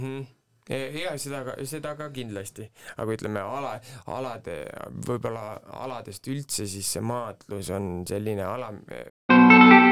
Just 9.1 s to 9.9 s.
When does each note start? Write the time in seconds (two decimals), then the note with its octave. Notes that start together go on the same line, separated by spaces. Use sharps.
9.29 B1 B2 C5
9.50 A4
9.61 A4
9.71 G4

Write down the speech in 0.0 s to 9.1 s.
-hmm ja seda ka, seda ka kindlasti, aga ütleme, ala, alade, võib-olla aladest üldse, siis see maadlus on selline ala,